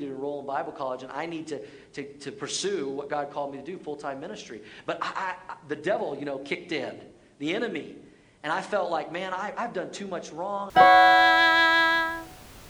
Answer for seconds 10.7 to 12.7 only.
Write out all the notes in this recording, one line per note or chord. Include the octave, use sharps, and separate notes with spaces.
E4 C#5 F#5